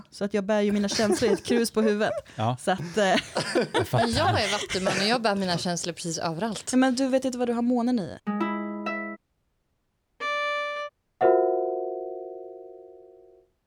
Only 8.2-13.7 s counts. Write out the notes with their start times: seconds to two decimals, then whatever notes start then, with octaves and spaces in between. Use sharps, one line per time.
8.27 G#3
8.40 E4
8.86 E5
10.20 D5
11.21 F4 F#4 A#4 C5 E5 F#5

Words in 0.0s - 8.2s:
Så att jag bär ju mina känslor i ett krus på huvudet. ja, Så att, eh, jag jag är vattuman och jag bär mina känslor precis överallt. men du vet inte vad du har månen i?